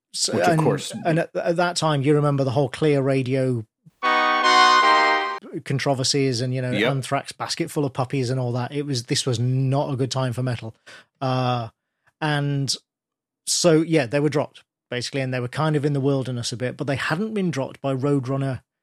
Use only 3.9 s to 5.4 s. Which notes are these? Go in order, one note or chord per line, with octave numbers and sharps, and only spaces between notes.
B3 D#4 G4 C#6
B3 D#4 F#4 C6
A#3 D#4 G4 C6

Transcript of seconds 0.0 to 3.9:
So, Which, of and, course- and at, at that time, you remember the whole clear radio